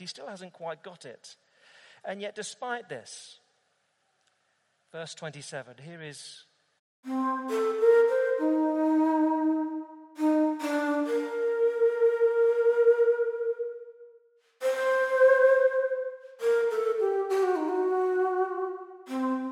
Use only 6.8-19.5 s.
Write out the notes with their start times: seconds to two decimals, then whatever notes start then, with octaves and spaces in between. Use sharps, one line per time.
7.05 C4
7.50 A4
7.80 A#4
8.09 C5
8.39 D#4
10.17 D#4
10.61 D4
11.06 A#4
14.62 C5
16.41 A#4
16.70 A4
17.00 G4
17.30 G4
17.43 F#4
17.56 D#4
17.69 F#4
19.08 C4